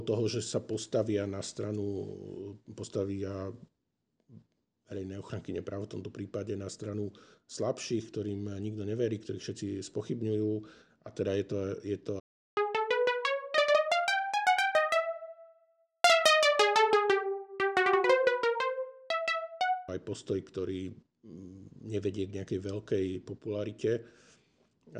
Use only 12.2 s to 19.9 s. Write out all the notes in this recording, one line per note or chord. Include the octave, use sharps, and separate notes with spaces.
G#4
A4
B4
B4
C#5
D#5
D5
D5
D#5
F5
G5
G#5
F#5
G5
D#5
E5
F5
E5
D#5
D5
G#4
A4
G#4
G4
G4
F#4
G4
F#4
B4
C5
B4
A#4
C5
E5
E5
F#5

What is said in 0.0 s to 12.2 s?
toho, že sa postavia na stranu, postavia verejné ochranky nepráv v tomto prípade na stranu slabších, ktorým nikto neverí, ktorých všetci spochybňujú. A teda je to, je to